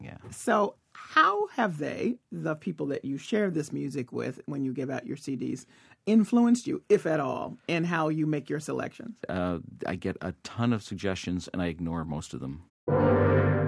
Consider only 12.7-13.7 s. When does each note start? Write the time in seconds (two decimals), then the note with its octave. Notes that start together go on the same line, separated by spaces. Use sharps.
12.87 G2 D3 G3 A#3 B4
12.95 C5
13.03 B3 B4
13.23 C4 C5